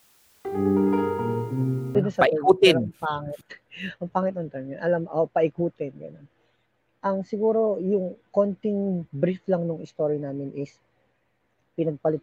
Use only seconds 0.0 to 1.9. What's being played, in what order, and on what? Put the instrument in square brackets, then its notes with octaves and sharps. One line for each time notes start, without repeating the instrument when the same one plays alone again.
[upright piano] G4
[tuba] G2 [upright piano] G#4
[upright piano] G#4
A#4
G#4
A#4
G#4
[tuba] A#2 [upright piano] A#4
[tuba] C3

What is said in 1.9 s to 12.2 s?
sa word, pero paikutin. Ang pangit. Ang pangit ng term yun. Alam, oh, paikutin. Ganun. Ang siguro, yung konting brief lang nung story namin is, pinagpalit